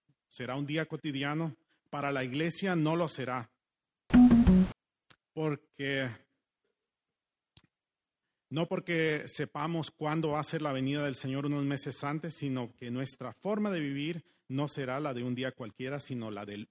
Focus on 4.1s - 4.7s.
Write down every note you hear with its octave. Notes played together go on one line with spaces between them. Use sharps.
B3
A#3
F#3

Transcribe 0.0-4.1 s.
será un día cotidiano, para la iglesia no lo será.